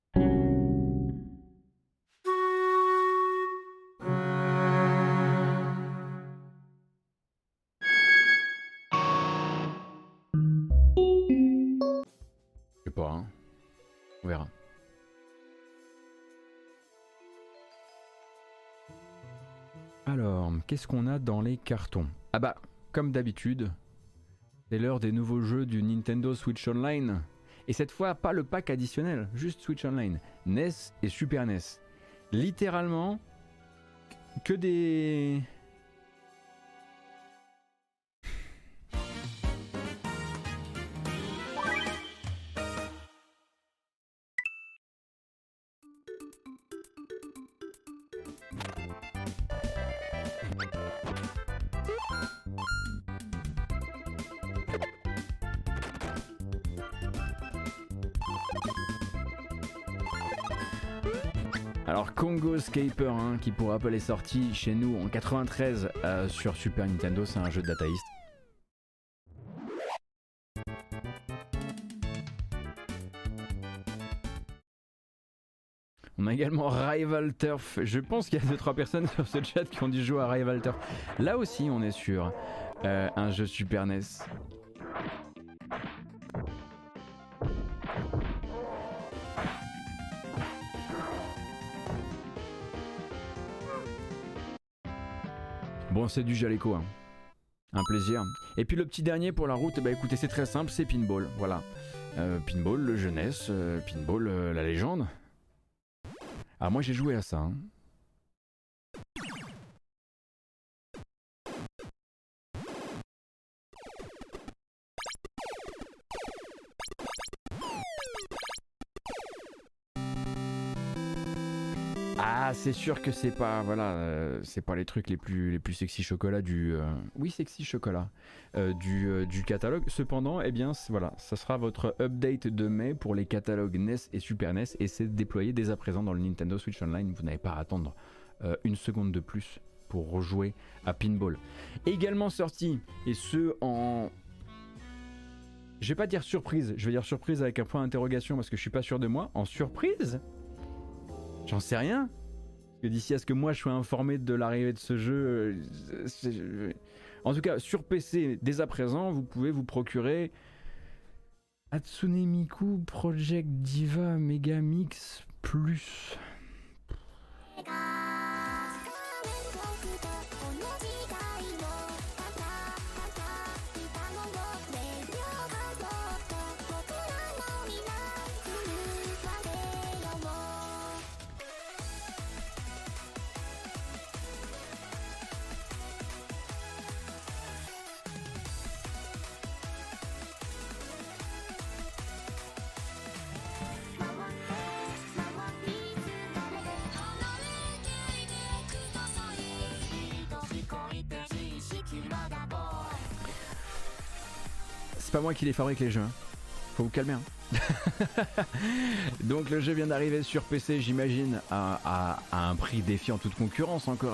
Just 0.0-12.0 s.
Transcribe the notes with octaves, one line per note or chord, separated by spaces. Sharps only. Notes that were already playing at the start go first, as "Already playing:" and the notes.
D#1 C2 F#3 C#4
F#4
C#3 F#3
G#6 C#7
D#3 F#3 C#6
D#3
C2
F#4
C4
C#5